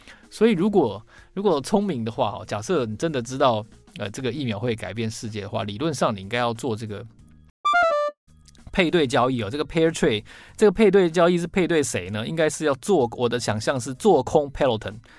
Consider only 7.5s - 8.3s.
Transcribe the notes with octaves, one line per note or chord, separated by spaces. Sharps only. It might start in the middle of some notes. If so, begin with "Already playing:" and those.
D6
F5
E5
D5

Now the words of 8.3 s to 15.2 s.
配对交易哦。这个 pair trade，这个配对交易是配对谁呢？应该是要做，我的想象是做空 Peloton。